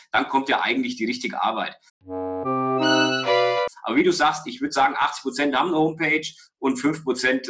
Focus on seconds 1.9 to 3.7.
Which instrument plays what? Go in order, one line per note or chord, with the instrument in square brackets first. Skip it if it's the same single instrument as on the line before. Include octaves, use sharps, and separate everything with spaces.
[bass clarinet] F#2
[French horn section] C3 [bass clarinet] G4
[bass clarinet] D#4 [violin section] E6 F#6
[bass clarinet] B2 [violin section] B4 D5 F5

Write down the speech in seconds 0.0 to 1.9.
Dann kommt ja eigentlich die richtige Arbeit.